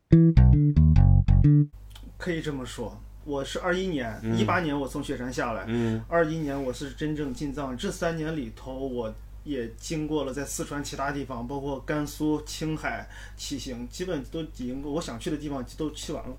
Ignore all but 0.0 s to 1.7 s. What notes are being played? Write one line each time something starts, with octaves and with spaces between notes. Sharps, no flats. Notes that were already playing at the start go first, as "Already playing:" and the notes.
E3
B1
D3
D#2
F#1
F#1
D3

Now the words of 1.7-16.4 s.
可以这么说。我是二一年，嗯一八年我从雪山下来，嗯二一年我是真正进藏。这三年里头，我也经过了在四川其他地方，包括甘肃、青海骑行，基本都已经我想去的地方都去完了。